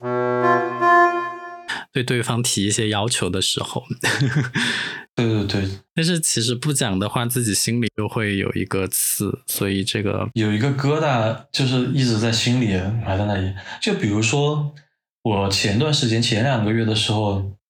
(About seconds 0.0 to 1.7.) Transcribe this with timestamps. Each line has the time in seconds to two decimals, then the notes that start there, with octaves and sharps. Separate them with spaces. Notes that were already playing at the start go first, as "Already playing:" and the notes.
0.02 B2
0.42 F4
0.81 F4